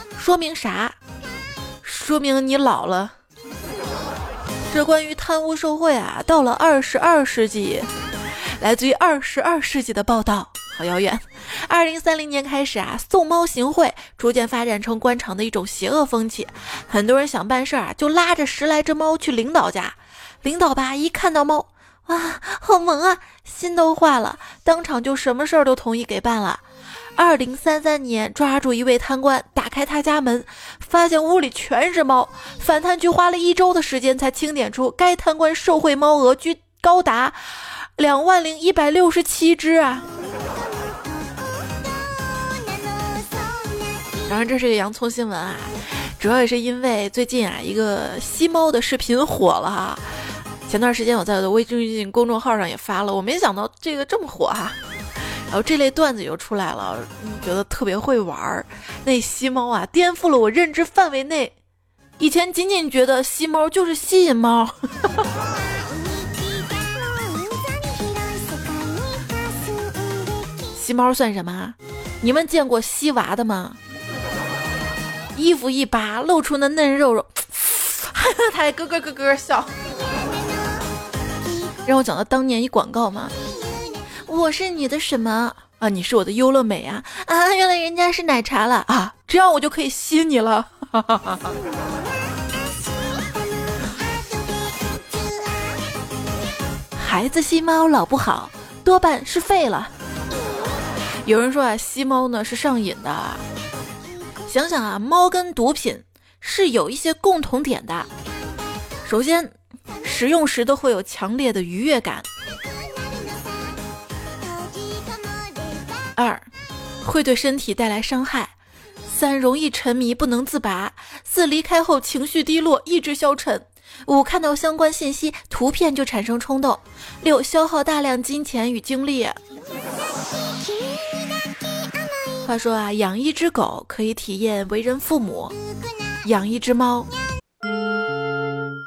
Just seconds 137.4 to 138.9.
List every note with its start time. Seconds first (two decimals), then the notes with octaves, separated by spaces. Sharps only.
137.63 G#3 A4 F5 F6
138.08 C#3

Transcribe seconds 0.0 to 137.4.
说明啥？说明你老了。这关于贪污受贿啊，到了二十二世纪，来自于二十二世纪的报道，好遥远。二零三零年开始啊，送猫行贿逐渐发展成官场的一种邪恶风气。很多人想办事啊，就拉着十来只猫去领导家，领导吧一看到猫，哇，好萌啊，心都化了，当场就什么事儿都同意给办了。二零三三年，抓住一位贪官，打开他家门，发现屋里全是猫。反贪局花了一周的时间，才清点出该贪官受贿猫额居高达两万零一百六十七只啊！当然，这是个洋葱新闻啊，主要也是因为最近啊，一个吸猫的视频火了哈。前段时间我在我的微信公众号上也发了，我没想到这个这么火哈。然后这类段子又出来了，觉得特别会玩儿。那吸猫啊，颠覆了我认知范围内。以前仅仅觉得吸猫就是吸引猫，吸猫算什么？你们见过吸娃的吗？衣服一扒，露出那嫩肉肉，他还咯咯咯咯笑。让我讲到当年一广告吗？我是你的什么啊？你是我的优乐美啊！啊，原来人家是奶茶了啊！这样我就可以吸你了。孩子吸猫老不好，多半是废了。有人说啊，吸猫呢是上瘾的。想想啊，猫跟毒品是有一些共同点的。首先，使用时都会有强烈的愉悦感。二，会对身体带来伤害；三，容易沉迷不能自拔；四，离开后情绪低落，意志消沉；五，看到相关信息图片就产生冲动；六，消耗大量金钱与精力。话说啊，养一只狗可以体验为人父母，养一只猫